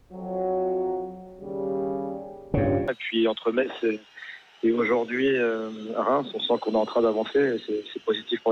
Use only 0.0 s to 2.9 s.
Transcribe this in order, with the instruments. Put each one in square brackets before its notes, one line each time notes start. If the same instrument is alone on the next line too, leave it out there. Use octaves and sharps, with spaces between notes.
[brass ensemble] F2 F#3
D#2 C#3 G3
[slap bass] G2 C#3 [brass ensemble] D4 F4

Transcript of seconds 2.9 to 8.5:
Et puis entre Metz et, Et aujourd'hui, euh, Reims, on sent qu'on est en train d'avancer et c'est positif pour